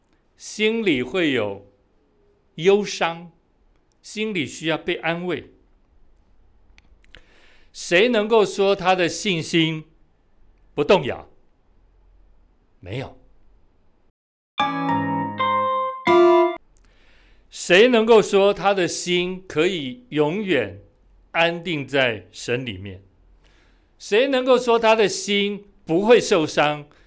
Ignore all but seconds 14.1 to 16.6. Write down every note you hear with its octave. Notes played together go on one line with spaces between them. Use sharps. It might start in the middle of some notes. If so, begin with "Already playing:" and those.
E3 C#4 D5 G#5 D6
G#2 A#5
C5 C6
E4 F4 F5 B5 D6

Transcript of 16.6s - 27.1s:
谁能够说他的心可以永远安定在神里面？谁能够说他的心不会受伤，